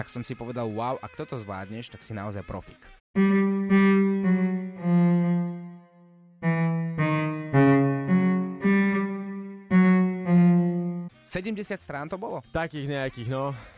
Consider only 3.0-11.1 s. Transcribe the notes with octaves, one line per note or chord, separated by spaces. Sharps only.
G3
G3
F#3
F3
E3
D#3
C#3
F#3
G3
F#3
F3